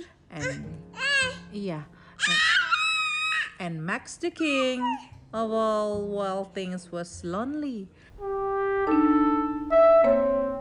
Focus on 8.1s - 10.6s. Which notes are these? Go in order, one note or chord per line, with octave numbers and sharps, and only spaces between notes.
G4
D4 D#4 A4
E5
A#3 C4 C#5